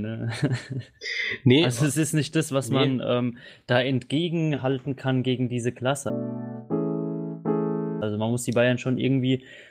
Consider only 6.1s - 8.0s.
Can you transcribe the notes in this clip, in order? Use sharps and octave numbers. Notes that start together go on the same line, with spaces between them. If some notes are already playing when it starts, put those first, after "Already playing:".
Already playing: B2 A3 D4 A4 D5
E3 A3 C#4 G#4
E3 A3 C#4 G#4